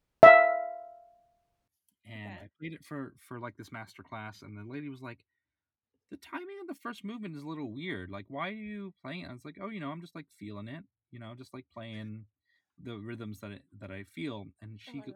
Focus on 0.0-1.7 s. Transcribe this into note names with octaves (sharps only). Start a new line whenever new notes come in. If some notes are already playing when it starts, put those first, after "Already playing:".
E5 F5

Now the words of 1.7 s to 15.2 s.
and Okay. I played it for for like this master class, and the lady was like, "The timing of the first movement is a little weird. Like, why are you playing?" it?" I was like, "Oh, you know, I'm just like feeling it. You know, just like playing the rhythms that it, that I feel." And she, Oh, no.